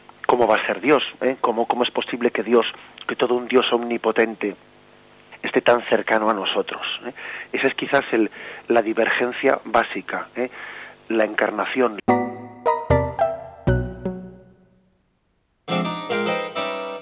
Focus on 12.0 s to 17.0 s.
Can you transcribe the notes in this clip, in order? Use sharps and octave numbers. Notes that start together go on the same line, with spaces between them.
A2 B3 F#4 D5 A#5 B6
A#4 D#5 A#5 B5
E2 C3 A#4 D5 A5 B6
E5 G5
B1 B2 F#3 F#6
F#3
D3 F3 G#3 A3 C4 D4
D4 D#4
A#2 G#3 A#4 F5 G5 C6
D#4 A4 B4 C5 D#5 G5
G3 C#4 D#4 B4 D5 E5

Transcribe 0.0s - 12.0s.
¿cómo va a ser Dios? Eh? ¿Cómo, ¿Cómo es posible que Dios, que todo un Dios omnipotente, esté tan cercano a nosotros? Eh? Esa es quizás el, la divergencia básica, ¿eh? la encarnación,